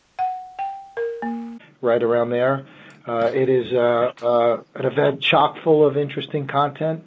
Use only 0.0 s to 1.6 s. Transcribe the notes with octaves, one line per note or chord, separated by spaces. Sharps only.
F#5
G5
A#4
A#3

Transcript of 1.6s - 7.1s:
right around there. Uh, it is uh, uh, an event chock full of interesting content.